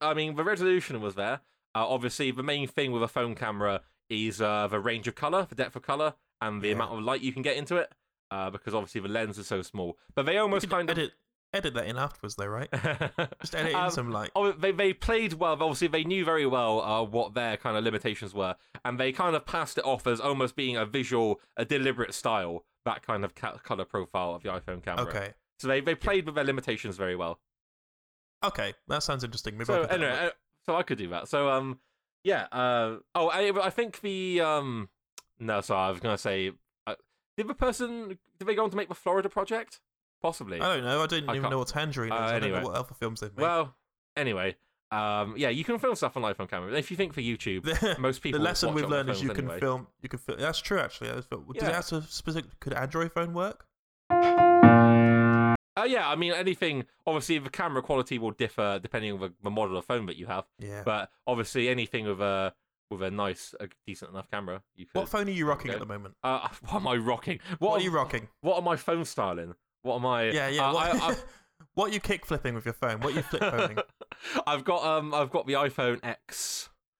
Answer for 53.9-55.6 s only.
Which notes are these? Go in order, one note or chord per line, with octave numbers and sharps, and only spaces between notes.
F4
F4
A#2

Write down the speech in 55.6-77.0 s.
Uh, yeah, I mean anything. Obviously, the camera quality will differ depending on the, the model of phone that you have. Yeah. But obviously, anything with a with a nice, a decent enough camera. You could. What phone are you rocking at the moment? uh, what am I rocking? What, What are you rocking? What am I phone styling? What am I? Yeah, yeah. uh, I, I, what are you kick flipping with your phone? What are you flip phoning? I've got um I've got the iPhone X,